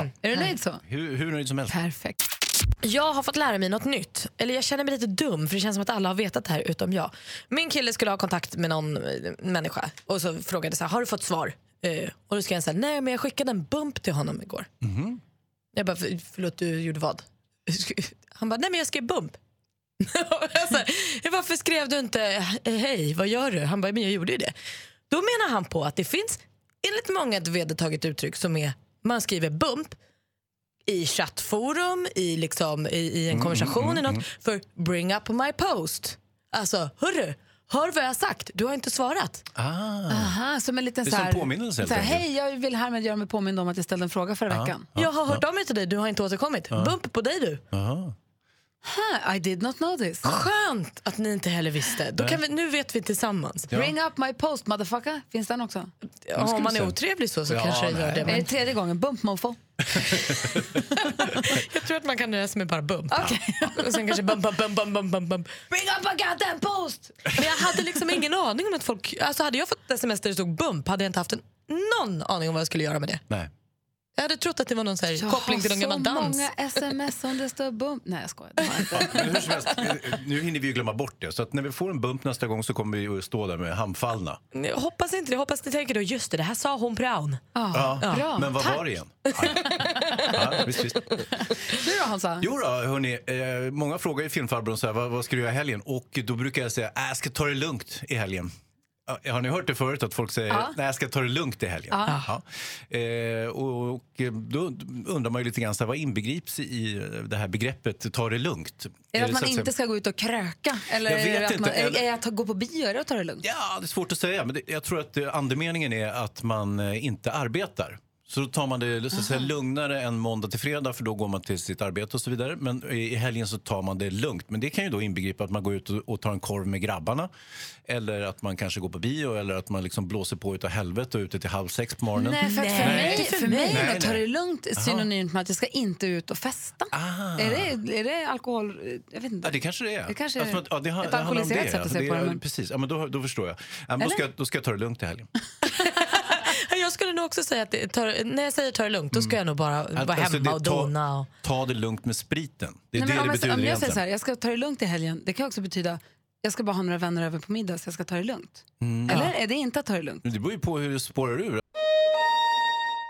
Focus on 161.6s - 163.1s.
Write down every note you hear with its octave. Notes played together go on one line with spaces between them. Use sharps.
D#5
A#5